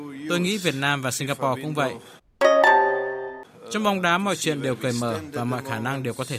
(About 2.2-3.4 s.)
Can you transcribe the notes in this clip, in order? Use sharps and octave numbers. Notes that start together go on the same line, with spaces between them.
C#4 D#5
C3 A5